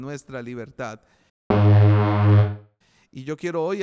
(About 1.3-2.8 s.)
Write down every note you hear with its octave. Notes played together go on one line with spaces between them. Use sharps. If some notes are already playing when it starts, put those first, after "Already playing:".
G#2